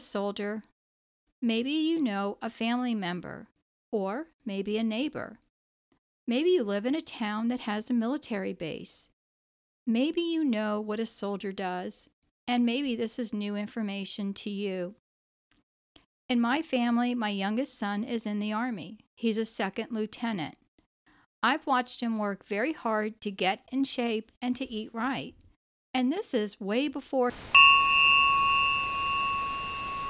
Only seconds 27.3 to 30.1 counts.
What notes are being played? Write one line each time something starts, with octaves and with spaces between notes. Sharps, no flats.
C#6 E7 F7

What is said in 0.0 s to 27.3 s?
soldier? Maybe you know a family member, or maybe a neighbor. Maybe you live in a town that has a military base. Maybe you know what a soldier does, and maybe this is new information to you. In my family, my youngest son is in the Army. He's a second lieutenant. I've watched him work very hard to get in shape and to eat right. And this is way before